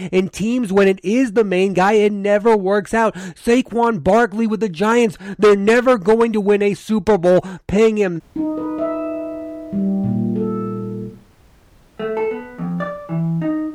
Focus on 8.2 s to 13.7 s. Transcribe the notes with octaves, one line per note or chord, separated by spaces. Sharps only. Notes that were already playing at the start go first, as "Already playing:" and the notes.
D#4
B4
E5
G3
A#2
A4
A3
A4
B3
F2
D5
E3
D#4